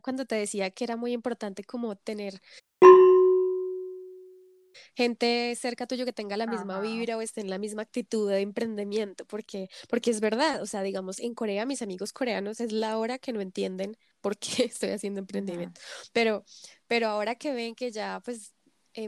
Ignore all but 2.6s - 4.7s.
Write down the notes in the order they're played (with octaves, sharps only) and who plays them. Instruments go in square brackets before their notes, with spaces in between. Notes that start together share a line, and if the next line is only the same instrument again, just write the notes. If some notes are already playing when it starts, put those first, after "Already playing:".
[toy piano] F#4 B5 C6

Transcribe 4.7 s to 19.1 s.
gente cerca tuyo que tenga la misma vibra o esté en la misma actitud de emprendimiento, porque, porque es verdad, o sea, digamos, en Corea mis amigos coreanos es la hora que no entienden por qué estoy haciendo emprendimiento, pero, pero ahora que ven que ya pues eh,